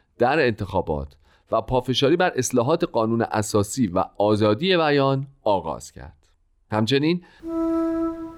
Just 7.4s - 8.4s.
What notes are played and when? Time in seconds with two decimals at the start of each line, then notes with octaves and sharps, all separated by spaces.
7.41 E4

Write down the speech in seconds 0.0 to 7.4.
در انتخابات و پافشاری بر اصلاحات قانون اساسی و آزادی بیان آغاز کرد. همچنین